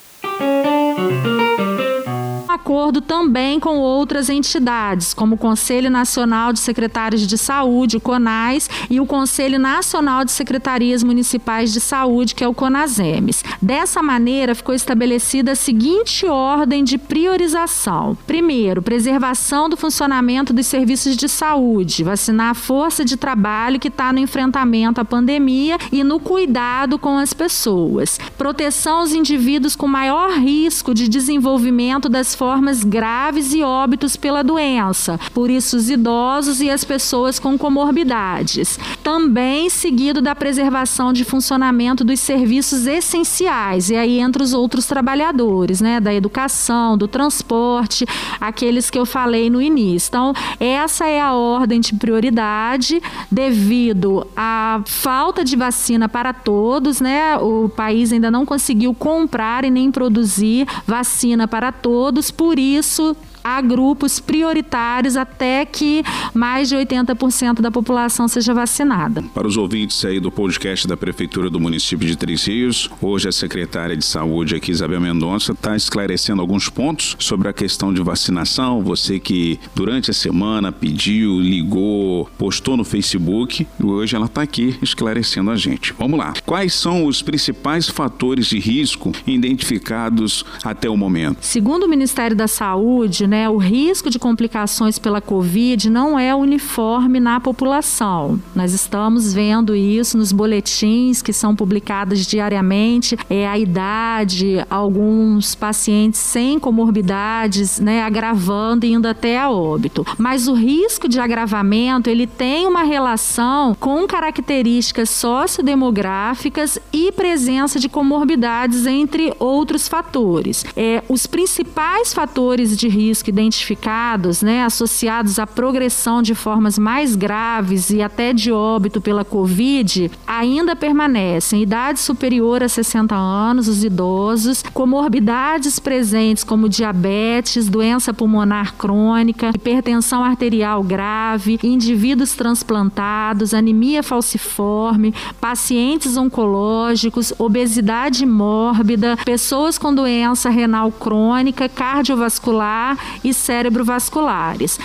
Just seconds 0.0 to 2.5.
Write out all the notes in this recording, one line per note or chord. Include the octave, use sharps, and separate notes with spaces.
G4
C#4
D4
F#3
C3
A#3
A#4
G3
C4
B2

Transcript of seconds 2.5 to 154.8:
acordo também com outras entidades, como o Conselho Nacional de Secretários de Saúde, o CONAS, e o Conselho Nacional de Secretarias Municipais de Saúde, que é o CONASEMES. Dessa maneira, ficou estabelecida a seguinte ordem de priorização: primeiro, preservação do funcionamento dos serviços de saúde, vacinar a força de trabalho que está no enfrentamento à pandemia e no cuidado com as pessoas. Proteção aos indivíduos com maior risco de desenvolvimento das formas graves e óbitos pela doença, por isso os idosos e as pessoas com comorbidades. Também seguido da preservação de funcionamento dos serviços essenciais, e aí entre os outros trabalhadores, né, da educação, do transporte, aqueles que eu falei no início. Então, essa é a ordem de prioridade devido à falta de vacina para todos, né? O país ainda não conseguiu comprar e nem produzir vacina para todos, por isso a grupos prioritários até que mais de 80% da população seja vacinada. Para os ouvintes aí do podcast da Prefeitura do município de Três Rios, hoje a secretária de Saúde aqui, Isabel Mendonça, está esclarecendo alguns pontos sobre a questão de vacinação. Você que durante a semana pediu, ligou, postou no Facebook, hoje ela está aqui esclarecendo a gente. Vamos lá. Quais são os principais fatores de risco identificados até o momento? Segundo o Ministério da Saúde, né, né, o risco de complicações pela Covid não é uniforme na população. Nós estamos vendo isso nos boletins que são publicados diariamente, é a idade, alguns pacientes sem comorbidades, né, agravando e indo até a óbito. Mas o risco de agravamento, ele tem uma relação com características sociodemográficas e presença de comorbidades entre outros fatores. É, os principais fatores de risco identificados, né, associados à progressão de formas mais graves e até de óbito pela Covid, ainda permanecem idade superior a 60 anos, os idosos, comorbidades presentes como diabetes, doença pulmonar crônica, hipertensão arterial grave, indivíduos transplantados, anemia falciforme, pacientes oncológicos, obesidade mórbida, pessoas com doença renal crônica, cardiovascular e cerebrovasculares.